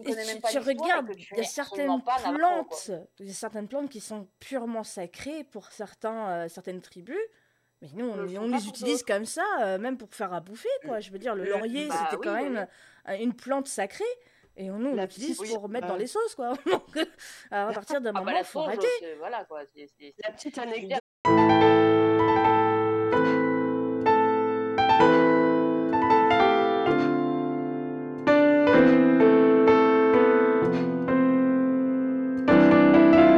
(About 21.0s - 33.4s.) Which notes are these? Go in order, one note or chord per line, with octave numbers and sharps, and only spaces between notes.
A2 E3 A3 B5
A5
G5
A4 A5
B5
A5
G5
A4 A5
E3 A3 C4 B4 B5
A4 A5
G5
A5
E3 A3 C4 B4 B5
A5
B5
A4 A5
F5
G4 G5
D3 A3 C4 F4 F5
D4 D5
B4
E3 B3 C4 C5
A3 A4
A3 A4
B3 B4
C3 F3 B3
C4 C5
E3 G3 C4 D4 D5
D4 D5
E4 E5
E5
F4 F5